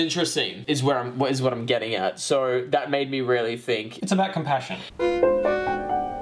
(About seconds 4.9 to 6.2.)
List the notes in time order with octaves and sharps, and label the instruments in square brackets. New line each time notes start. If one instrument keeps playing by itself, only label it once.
[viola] F4 [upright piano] B4
[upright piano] C5
[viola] F#4 [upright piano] D5
[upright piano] G5
F#5